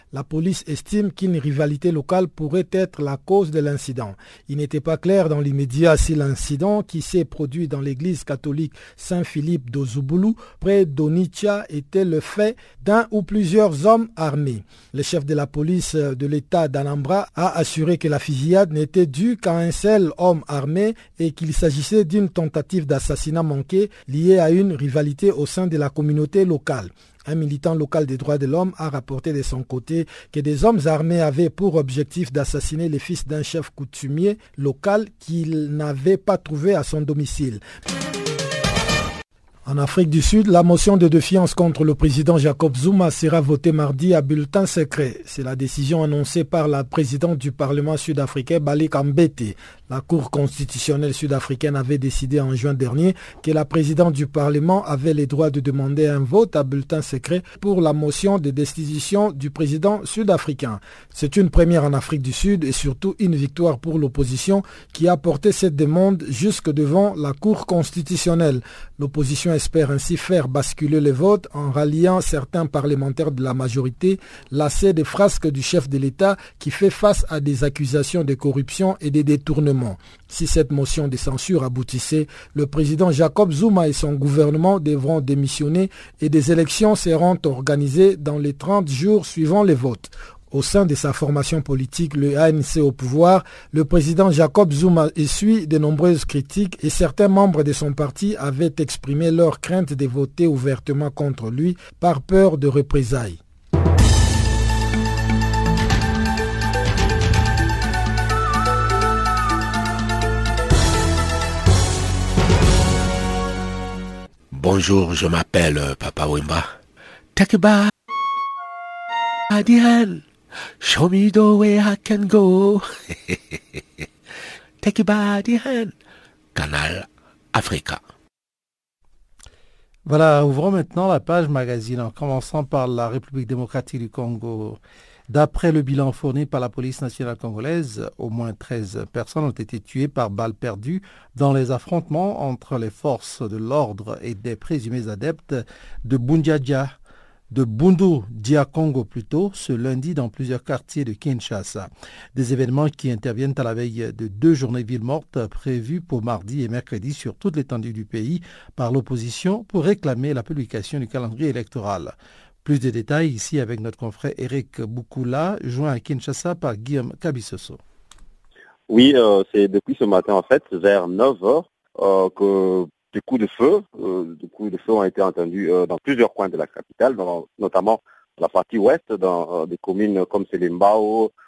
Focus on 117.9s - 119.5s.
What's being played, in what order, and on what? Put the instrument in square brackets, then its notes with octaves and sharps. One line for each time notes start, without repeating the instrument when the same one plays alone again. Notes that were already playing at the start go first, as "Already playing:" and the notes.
[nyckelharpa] C#6
[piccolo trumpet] F5
[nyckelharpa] A#5